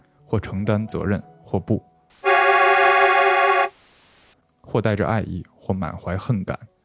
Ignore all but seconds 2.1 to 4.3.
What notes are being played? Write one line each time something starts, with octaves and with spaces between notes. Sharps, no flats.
F#4 G4 C#5 F5 G#5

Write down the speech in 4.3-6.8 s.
或带着爱意，或满怀恨感，